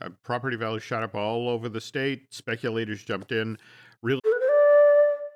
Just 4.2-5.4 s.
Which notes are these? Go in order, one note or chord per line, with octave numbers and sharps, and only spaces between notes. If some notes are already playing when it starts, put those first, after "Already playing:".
A4
B4
C5
D5